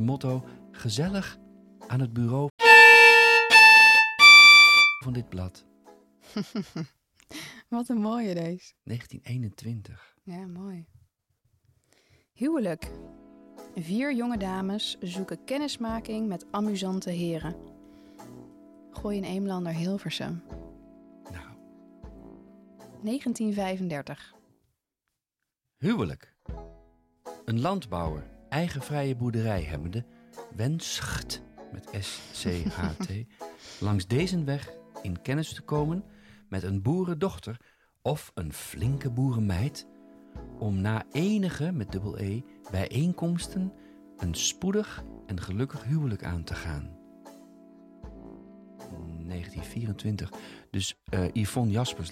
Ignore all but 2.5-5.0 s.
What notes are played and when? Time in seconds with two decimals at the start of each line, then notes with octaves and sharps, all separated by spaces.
2.61 A#4 A5
3.50 A5
4.20 D6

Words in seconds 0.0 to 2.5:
motto gezellig aan het bureau